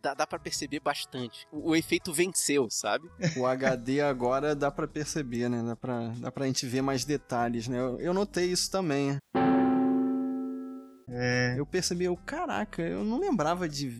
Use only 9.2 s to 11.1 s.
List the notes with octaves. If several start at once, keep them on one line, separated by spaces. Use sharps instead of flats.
C4 F4 F#4 A4 C#5 G5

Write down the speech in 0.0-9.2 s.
Dá, dá pra perceber bastante. O, o efeito venceu, sabe? O HD agora dá pra perceber, né? Dá pra, dá pra gente ver mais detalhes, né? Eu, eu notei isso também.